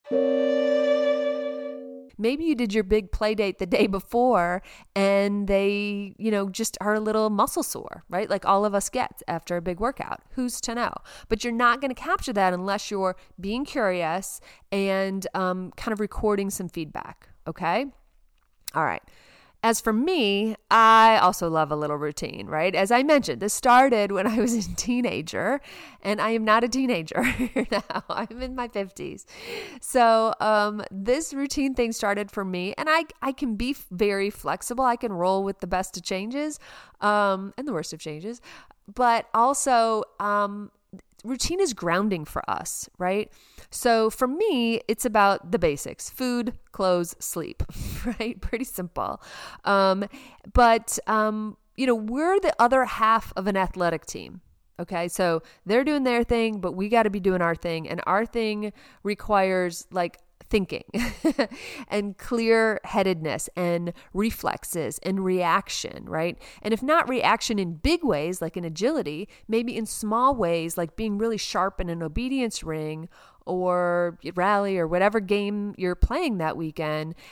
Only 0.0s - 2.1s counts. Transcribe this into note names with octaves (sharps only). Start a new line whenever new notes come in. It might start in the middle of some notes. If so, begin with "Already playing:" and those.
C4 A#4 C#5 D5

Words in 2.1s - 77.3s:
Maybe you did your big play date the day before and they, you know, just are a little muscle sore, right? Like all of us get after a big workout. Who's to know? But you're not going to capture that unless you're being curious and um, kind of recording some feedback, okay? All right. As for me, I also love a little routine, right? As I mentioned, this started when I was a teenager, and I am not a teenager now. I'm in my 50s. So, um, this routine thing started for me, and I, I can be very flexible. I can roll with the best of changes um, and the worst of changes. But also, um, routine is grounding for us, right? So for me, it's about the basics food, clothes, sleep, right? Pretty simple. Um, but, um, you know, we're the other half of an athletic team. Okay, so they're doing their thing, but we got to be doing our thing. And our thing requires like thinking and clear headedness and reflexes and reaction, right? And if not reaction in big ways, like in agility, maybe in small ways, like being really sharp in an obedience ring or rally or whatever game you're playing that weekend,